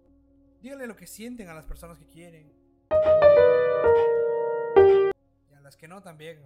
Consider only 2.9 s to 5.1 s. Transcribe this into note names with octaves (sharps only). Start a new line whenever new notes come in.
D#5
D#5
D5
B4
A#4
G4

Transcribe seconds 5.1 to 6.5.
Y a las que no también.